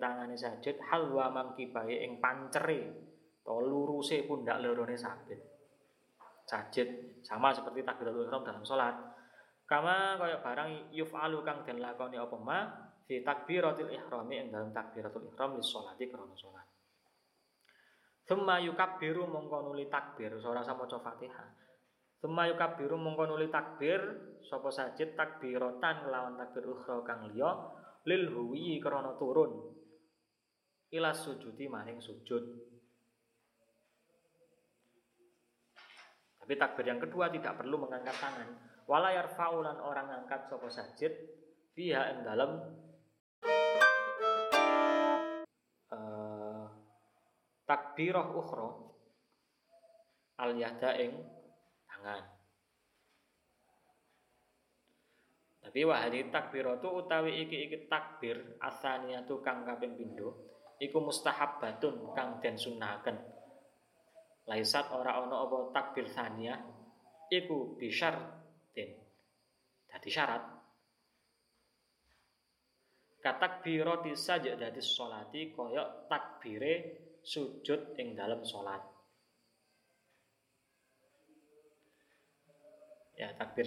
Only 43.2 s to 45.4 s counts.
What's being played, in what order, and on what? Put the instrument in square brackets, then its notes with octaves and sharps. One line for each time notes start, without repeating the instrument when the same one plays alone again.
[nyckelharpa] A#4 D#5
[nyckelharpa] C5 [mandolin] D6 G6
[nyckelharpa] A4 E5
[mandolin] D4 G4 F5 [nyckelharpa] E4 D#5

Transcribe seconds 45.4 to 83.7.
uh, takbirah ukhra al yada ing tangan. Tapi wahadi takbiratu utawi iki iki takbir asaniyatu kang kaping pindho iku mustahabbatun kang den sunahaken. Laisat ora ana apa takbir saniyah iku den. Dadi syarat katakbirati sajdati sholati koyok takbire sujud ing dalam sholat. Ya, takbir